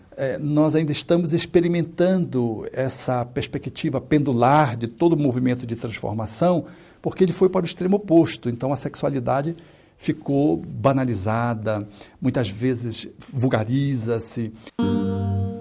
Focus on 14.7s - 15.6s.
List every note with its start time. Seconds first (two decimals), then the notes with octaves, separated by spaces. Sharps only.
14.79 G2 A#3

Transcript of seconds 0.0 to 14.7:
eh, nós ainda estamos experimentando essa perspectiva pendular de todo o movimento de transformação, porque ele foi para o extremo oposto. Então a sexualidade ficou banalizada, muitas vezes vulgariza-se.